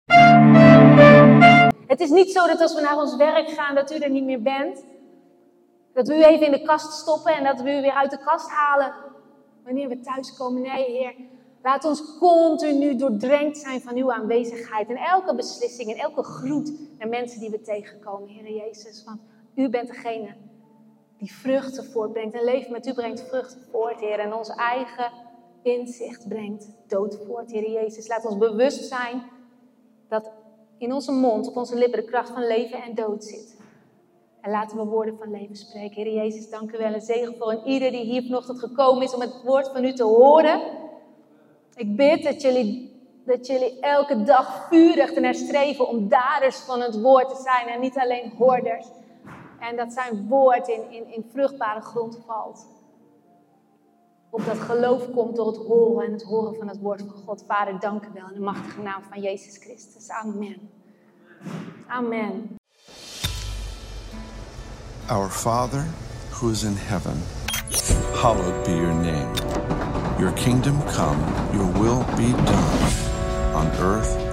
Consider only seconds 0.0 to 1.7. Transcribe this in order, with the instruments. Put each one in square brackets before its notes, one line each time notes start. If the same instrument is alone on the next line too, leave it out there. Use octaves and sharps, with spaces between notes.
[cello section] D3 A3 C4 F5
E5
D5
F5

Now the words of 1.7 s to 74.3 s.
Het is niet zo dat als we naar ons werk gaan, dat u er niet meer bent. Dat we u even in de kast stoppen en dat we u weer uit de kast halen wanneer we thuiskomen. Nee, Heer. Laat ons continu doordrenkt zijn van uw aanwezigheid. En elke beslissing en elke groet naar mensen die we tegenkomen, Heer Jezus. Want u bent degene die vruchten voortbrengt. En leven met u brengt vruchten voort, Heer. En ons eigen inzicht brengt dood voort, Heer Jezus. Laat ons bewust zijn dat in onze mond, op onze lippen, de kracht van leven en dood zit. En laten we woorden van leven spreken. Heer Jezus, dank u wel. En zegen voor een ieder die hier vanochtend gekomen is om het woord van u te horen. Ik bid dat jullie dat jullie elke dag vurig ernaar streven om daders van het woord te zijn en niet alleen hoorders. En dat zijn woord in, in, in vruchtbare grond valt. Opdat geloof komt door het horen en het horen van het woord van God. Vader, dank u wel in de machtige naam van Jezus Christus. Amen. Amen. Our Father, who is in heaven, hallowed be your name. Your kingdom come, your will be done, on earth